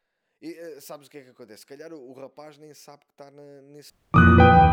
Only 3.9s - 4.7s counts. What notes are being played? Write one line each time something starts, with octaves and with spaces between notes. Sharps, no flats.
F2 A#2 E3 D6 D#6 F#6
B4 G5
D#2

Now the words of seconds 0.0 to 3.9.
e uh, sabes o que é que acontece? Se calhar o, o rapaz nem sabe que está nesse